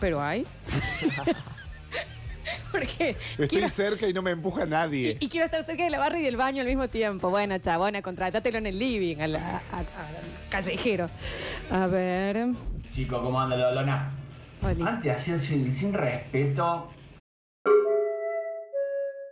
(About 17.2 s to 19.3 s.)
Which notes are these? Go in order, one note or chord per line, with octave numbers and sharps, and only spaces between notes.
G4 G#4 B4
E5
C#5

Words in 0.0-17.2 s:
Pero hay. porque Estoy quiero, cerca y no me empuja nadie. y quiero estar cerca de la barra y del baño al mismo tiempo. Bueno, chabona, contratátelo en el living, al a- a- al callejero. A ver. Chico, ¿cómo anda la Lona? Oli. Antes hacían sin, sin respeto